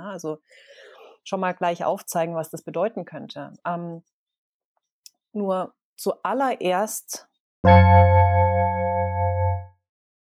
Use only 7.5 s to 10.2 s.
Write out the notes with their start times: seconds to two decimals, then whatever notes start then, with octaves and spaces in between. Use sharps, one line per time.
7.64 F#2 C5 F5 A5 G#6 C#7